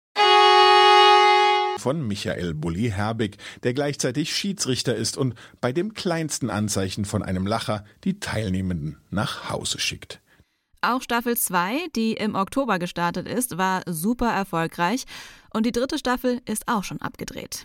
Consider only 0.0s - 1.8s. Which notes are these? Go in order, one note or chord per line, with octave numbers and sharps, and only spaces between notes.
F#4 G#4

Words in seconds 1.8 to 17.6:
von Michael Bulli Herbig, der gleichzeitig Schiedsrichter ist und bei dem kleinsten Anzeichen von einem Lacher die Teilnehmenden nach Hause schickt. Auch Staffel 2, die im Oktober gestartet ist, war super erfolgreich. Und die dritte Staffel ist auch schon abgedreht.